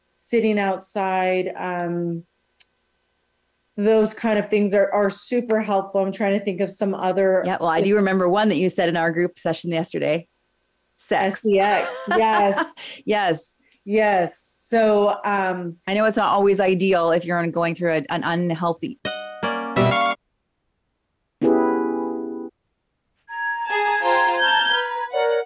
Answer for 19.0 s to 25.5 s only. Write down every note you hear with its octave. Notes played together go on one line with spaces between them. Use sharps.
D#5 F#5
A#3 C#4 D5
B2 G3 E5
F5 C#6
B3 C#4 E4 G4 G#4 B4
A#5 G#6
G#4 A5
F4 C5 G5
A5 F6 G6
B4
A#4 C#5 D5 F#5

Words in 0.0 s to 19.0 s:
sitting outside. Um, those kind of things are, are super helpful. I'm trying to think of some other. Yeah, well, I do remember one that you said in our group session yesterday. Sex. Yes. Yes. yes. Yes. So um, I know it's not always ideal if you're going through a, an unhealthy